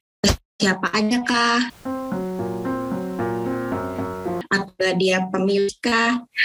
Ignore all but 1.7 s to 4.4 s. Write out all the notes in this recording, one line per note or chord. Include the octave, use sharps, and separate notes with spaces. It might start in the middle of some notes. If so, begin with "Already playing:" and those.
C4
F#3
A#2
C4
F#3
A#2
C4
F#2
F#2
F3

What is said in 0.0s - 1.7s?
siapa aja kah?